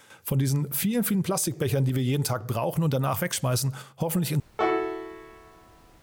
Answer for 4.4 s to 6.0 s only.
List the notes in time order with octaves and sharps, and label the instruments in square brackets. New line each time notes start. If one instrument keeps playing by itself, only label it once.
[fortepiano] E4 F#4 A4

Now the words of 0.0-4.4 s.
von diesen vielen, vielen Plastikbechern, die wir jeden Tag brauchen und danach wegschmeißen, hoffentlich in